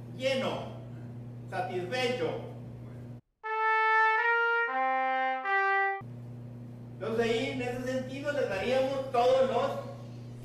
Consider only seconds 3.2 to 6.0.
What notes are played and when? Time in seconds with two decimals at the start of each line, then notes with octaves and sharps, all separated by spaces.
3.45 A4
4.18 A#4
4.69 C4
5.44 G4